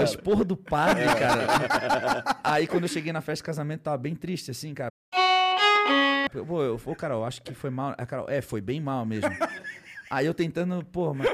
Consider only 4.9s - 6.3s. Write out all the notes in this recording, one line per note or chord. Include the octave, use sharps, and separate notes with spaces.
F#4
G#4
C#4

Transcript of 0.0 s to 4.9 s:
esporro do padre, cara. Aí quando eu cheguei na festa de casamento, tava bem triste, assim, cara.